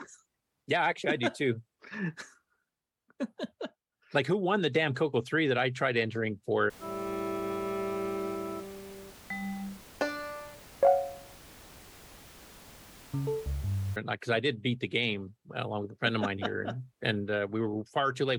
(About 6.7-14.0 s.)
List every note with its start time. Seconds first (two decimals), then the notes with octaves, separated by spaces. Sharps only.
6.81 A2 G3 E4 E6
9.30 G3
10.01 D4 D5
10.83 C#5 F5 F#5
13.14 C#3
13.27 A4
13.46 C#2
13.64 G2